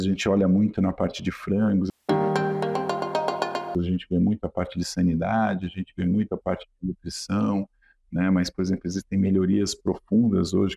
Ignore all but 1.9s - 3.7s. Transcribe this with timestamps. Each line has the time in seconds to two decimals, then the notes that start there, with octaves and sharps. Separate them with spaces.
2.09 D#3 G3 A#3
2.36 C4
2.62 A#3
2.75 C4
2.89 F4
3.02 F4
3.15 D#4
3.28 F4
3.42 F4
3.55 F4